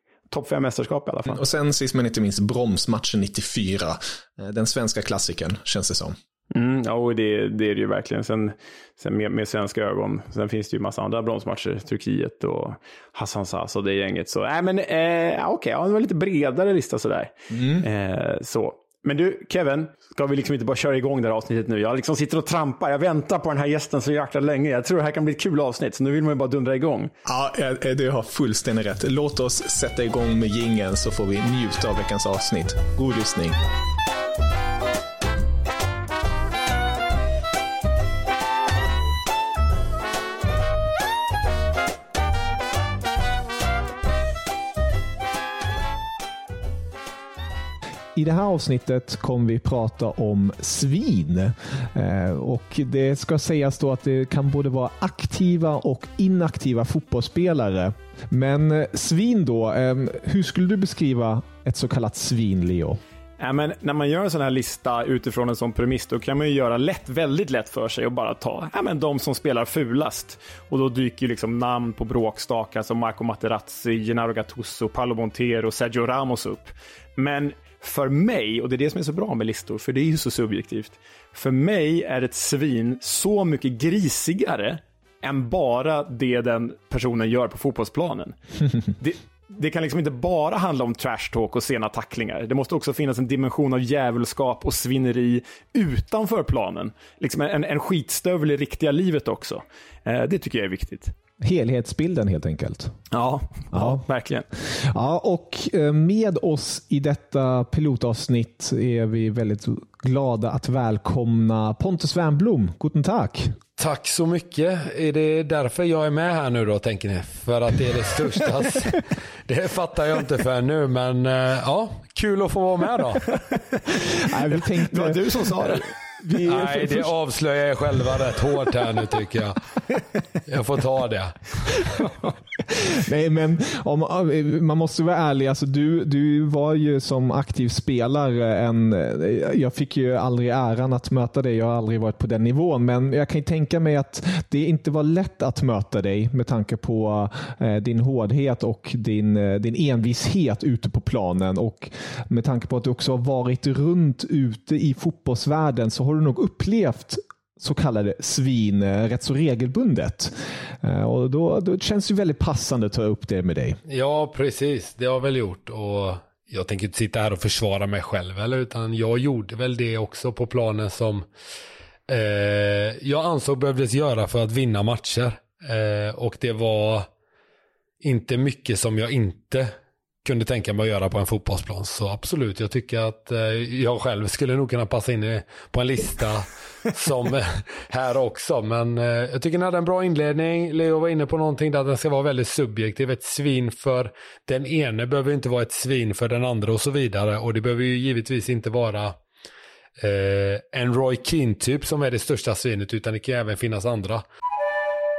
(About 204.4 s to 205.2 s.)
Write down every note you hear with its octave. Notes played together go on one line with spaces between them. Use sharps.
B5
G#5
D5